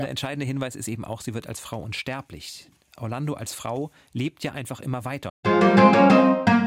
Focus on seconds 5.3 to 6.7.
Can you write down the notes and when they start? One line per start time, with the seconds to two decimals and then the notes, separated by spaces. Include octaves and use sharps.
5.45 F3 G#3
5.61 G3 A#3
5.77 G#3 C4
5.93 A#3 C#4
6.10 C4 D#4
6.47 A#3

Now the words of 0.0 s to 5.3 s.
der entscheidende Hinweis ist eben auch, sie wird als Frau unsterblich. Orlando als Frau lebt ja einfach immer weiter.